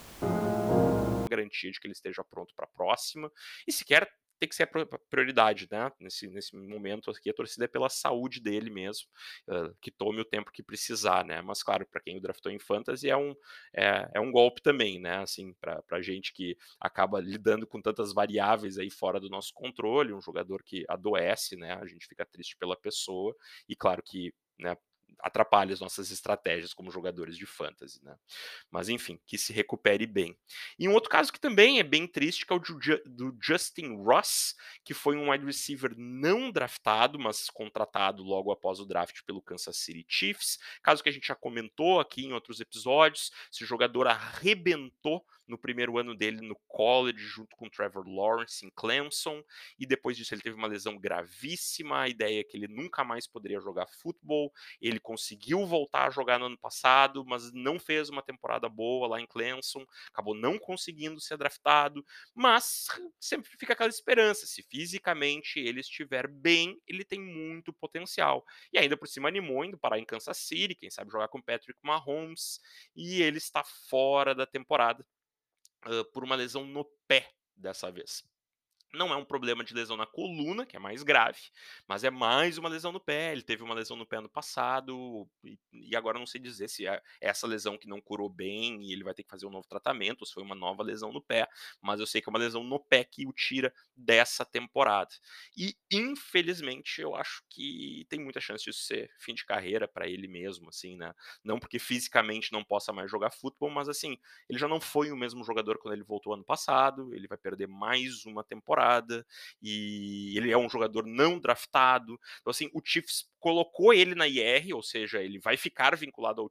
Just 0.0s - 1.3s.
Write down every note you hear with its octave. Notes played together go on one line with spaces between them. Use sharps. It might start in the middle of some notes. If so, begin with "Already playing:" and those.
A2 F3 G#3
C2 A#2 F3 A#3 D#4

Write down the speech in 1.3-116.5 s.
garantia de que ele esteja pronto para a próxima. E sequer tem que ser a prioridade, né? Nesse, nesse momento aqui, a torcida é pela saúde dele mesmo, uh, que tome o tempo que precisar, né? Mas, claro, para quem o draftou em fantasy é um, é, é um golpe também, né? Assim, para gente que acaba lidando com tantas variáveis aí fora do nosso controle, um jogador que adoece, né? A gente fica triste pela pessoa, e claro que né, atrapalha as nossas estratégias como jogadores de fantasy, né? Mas enfim, que se recupere bem. E um outro caso que também é bem triste que é o do Justin Ross, que foi um wide receiver não draftado, mas contratado logo após o draft pelo Kansas City Chiefs. Caso que a gente já comentou aqui em outros episódios, esse jogador arrebentou no primeiro ano dele no college, junto com Trevor Lawrence em Clemson, e depois disso ele teve uma lesão gravíssima, a ideia é que ele nunca mais poderia jogar futebol, ele conseguiu voltar a jogar no ano passado, mas não fez uma temporada boa lá em Clemson, acabou não conseguindo ser draftado, mas sempre fica aquela esperança, se fisicamente ele estiver bem, ele tem muito potencial. E ainda por cima animou indo parar em Kansas City, quem sabe jogar com Patrick Mahomes, e ele está fora da temporada por uma lesão no pé dessa vez. Não é um problema de lesão na coluna, que é mais grave, mas é mais uma lesão no pé. Ele teve uma lesão no pé no passado, e, agora não sei dizer se é essa lesão que não curou bem e ele vai ter que fazer um novo tratamento, se foi uma nova lesão no pé, mas eu sei que é uma lesão no pé que o tira dessa temporada. E, infelizmente, eu acho que tem muita chance de ser fim de carreira para ele mesmo, assim, né? Não porque fisicamente não possa mais jogar futebol, mas assim, ele já não foi o mesmo jogador quando ele voltou ano passado, ele vai perder mais uma temporada temporada e ele é um jogador não draftado. Então, assim, o Chiefs colocou ele na IR, ou seja, ele vai ficar vinculado ao